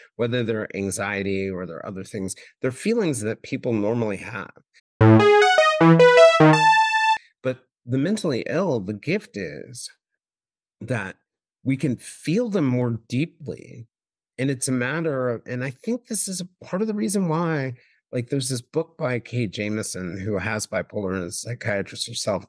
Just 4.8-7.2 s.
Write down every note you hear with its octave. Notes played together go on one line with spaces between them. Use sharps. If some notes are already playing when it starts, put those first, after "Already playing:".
A2
G#4
F#5
D#5
E3
B4
E5
D#3
A5